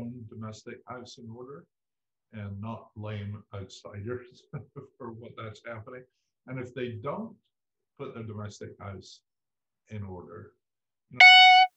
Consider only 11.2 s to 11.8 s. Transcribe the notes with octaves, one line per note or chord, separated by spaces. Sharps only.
F#5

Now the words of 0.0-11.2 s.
own domestic house in order and not blame outsiders for what that's happening. And if they don't put their domestic house in order, you